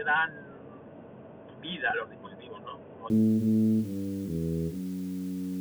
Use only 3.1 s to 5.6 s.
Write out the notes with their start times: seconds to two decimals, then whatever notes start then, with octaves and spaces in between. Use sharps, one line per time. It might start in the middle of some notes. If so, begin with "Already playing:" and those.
Already playing: A2
3.40 A2
3.84 G2
4.27 E2
4.71 F#2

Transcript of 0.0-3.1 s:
dan vida a los dispositivos, ¿no? Como